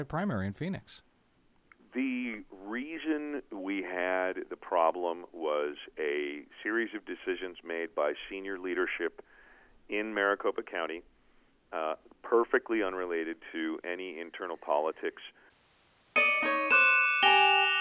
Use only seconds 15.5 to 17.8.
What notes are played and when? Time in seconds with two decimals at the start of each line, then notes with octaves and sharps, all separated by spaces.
16.16 D5 D#5 C#7 D#7
16.42 D#4 C#5
16.71 C5 D6 F#6 E7
17.23 G4 G#5 A#5 A#6 F7 G7